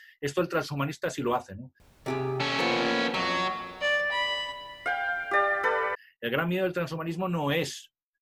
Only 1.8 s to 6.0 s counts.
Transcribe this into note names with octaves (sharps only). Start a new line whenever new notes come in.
C3 G4 G#4
C#4 A4
F3 A#3 B3
F2 F#3
D5
B5
F5 G5
G4 D5
A4 B4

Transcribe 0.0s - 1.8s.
Esto el transhumanista sí lo hace.